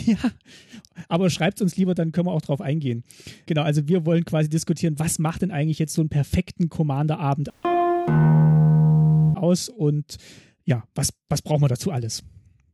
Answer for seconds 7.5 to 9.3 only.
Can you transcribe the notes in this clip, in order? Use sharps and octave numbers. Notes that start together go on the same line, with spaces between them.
F4
D#2